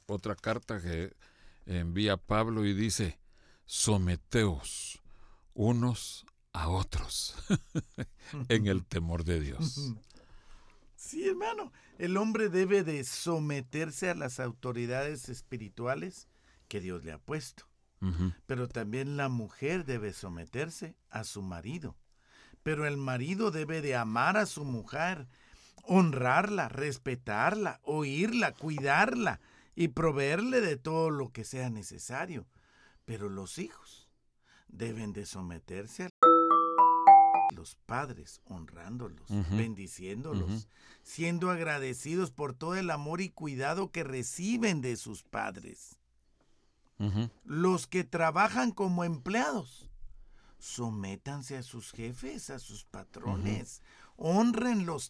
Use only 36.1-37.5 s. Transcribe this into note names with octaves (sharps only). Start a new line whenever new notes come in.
E4 B4 E6
D6
B5
G5
A5